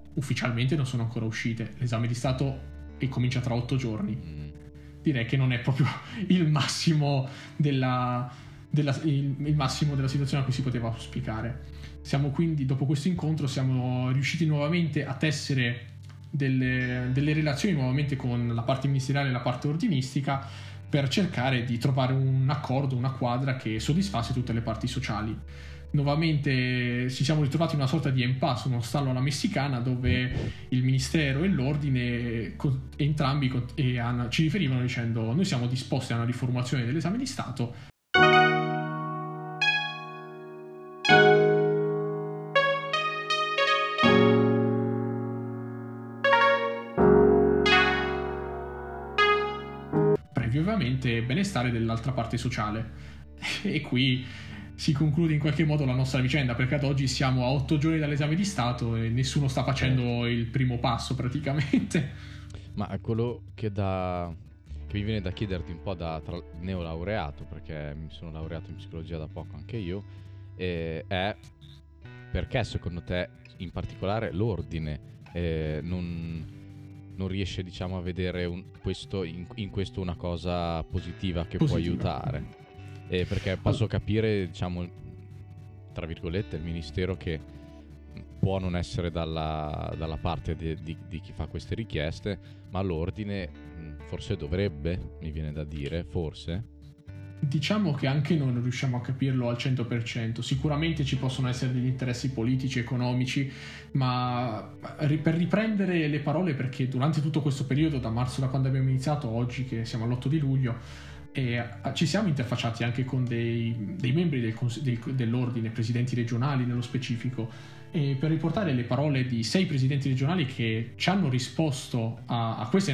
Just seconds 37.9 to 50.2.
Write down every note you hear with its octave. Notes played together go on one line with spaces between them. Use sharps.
D#3 A#3 F#4 A#4 F#5
D#5
F#5
G#5
G#5
D#3 G#3 F#4 A#4 F#5
C#5
D#5
D#5
C#5
D#5
D#5
A#2 F#3 C#4 G#4 C#5
C#5
A#4
C#5
C#2 C#3 F#3 A#3
G#4
F#4
G#4
D#3 G#3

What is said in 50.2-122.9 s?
previo ovviamente benestare dell'altra parte sociale. E qui si conclude in qualche modo la nostra vicenda perché ad oggi siamo a otto giorni dall'esame di Stato e nessuno sta facendo il primo passo praticamente. Ma quello che, da, che mi viene da chiederti un po' da tra, neolaureato, perché mi sono laureato in psicologia da poco anche io, è perché secondo te in particolare l'ordine eh, non, non, riesce diciamo a vedere un, questo, in, in, questo una cosa positiva che positiva. può aiutare? Eh, perché posso capire diciamo tra virgolette il ministero che può non essere dalla, dalla parte di, di, di, chi fa queste richieste, ma l'ordine forse dovrebbe, mi viene da dire, forse. Diciamo che anche noi non riusciamo a capirlo al 100%, sicuramente ci possono essere degli interessi politici, economici, ma per riprendere le parole, perché durante tutto questo periodo, da marzo da quando abbiamo iniziato, oggi che siamo all'8 di luglio, e ci siamo interfacciati anche con dei, dei membri del, del, dell'ordine, presidenti regionali nello specifico, per riportare le parole di sei presidenti regionali che ci hanno risposto a, a queste